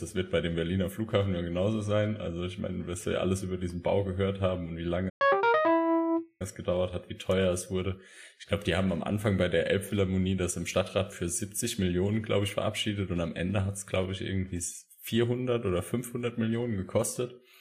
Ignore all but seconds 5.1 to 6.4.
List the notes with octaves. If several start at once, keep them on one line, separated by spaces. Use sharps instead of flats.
C#5
G4
A#4
D#5
E4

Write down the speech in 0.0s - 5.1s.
Das wird bei dem Berliner Flughafen ja genauso sein. Also ich meine, du wirst ja alles über diesen Bau gehört haben und wie lange